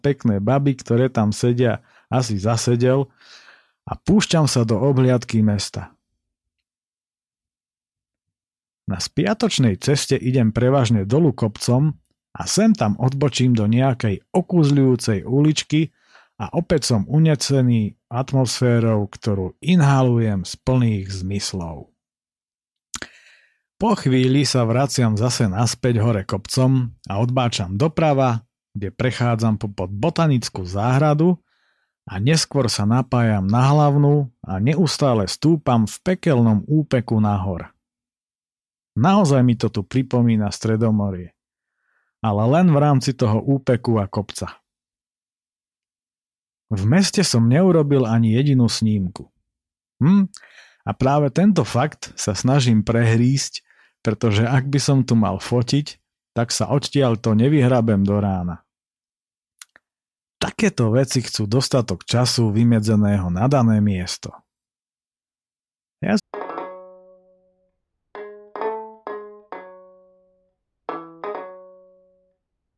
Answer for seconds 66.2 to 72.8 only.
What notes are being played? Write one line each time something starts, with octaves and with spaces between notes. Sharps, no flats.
G#3
F#3
E3
F#3
G#3
G#3
A3
G#3
F#3
E3
G#3
F#3